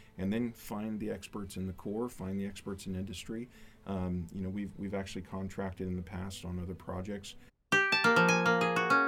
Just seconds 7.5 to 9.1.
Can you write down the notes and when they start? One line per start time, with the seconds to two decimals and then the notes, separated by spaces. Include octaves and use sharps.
7.72 G4
7.92 A5
8.04 A#3
8.16 F3
8.28 G#5
8.46 A#3
8.61 G#4
8.76 F#4
8.90 C#4